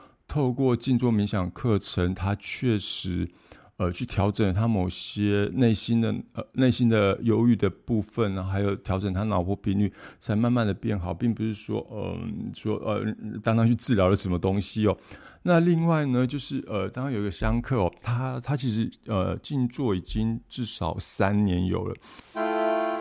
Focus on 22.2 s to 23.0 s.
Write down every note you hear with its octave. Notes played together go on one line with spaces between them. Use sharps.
A3 E4 F4 G5